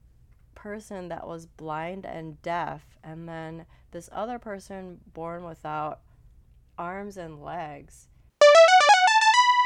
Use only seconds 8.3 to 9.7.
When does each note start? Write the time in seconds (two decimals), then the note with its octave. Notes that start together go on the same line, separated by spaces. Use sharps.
8.41 D5
8.55 E5
8.68 F#5
8.80 D5
8.89 G#5
8.94 F#5
9.07 A5
9.21 A5
9.34 B5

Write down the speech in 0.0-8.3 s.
person that was blind and deaf, and then this other person born without arms and legs,